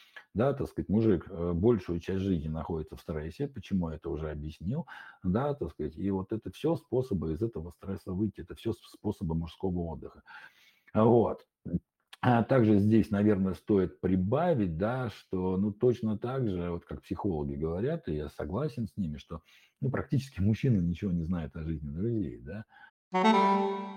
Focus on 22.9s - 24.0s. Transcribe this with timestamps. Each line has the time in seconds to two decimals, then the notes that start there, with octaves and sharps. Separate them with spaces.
23.14 F#3
23.23 A3
23.33 G3